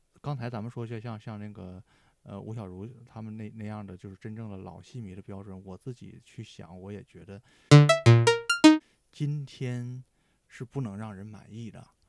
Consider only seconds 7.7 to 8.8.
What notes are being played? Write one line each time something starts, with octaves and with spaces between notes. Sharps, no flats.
D3
E5
A#2
A#4
F6
D#4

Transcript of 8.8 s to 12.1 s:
今天是不能让人满意的。